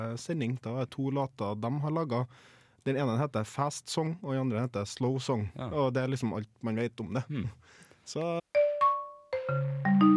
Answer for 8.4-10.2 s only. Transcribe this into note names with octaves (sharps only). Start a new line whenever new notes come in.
D5
C#6
C5
C#3
G3
D#4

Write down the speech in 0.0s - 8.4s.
sending. Da er to låter de har laga. Den ene heter Fast Song, og den andre heter Slow Song. Ja. Og det er liksom alt man vet om det. Mm. Så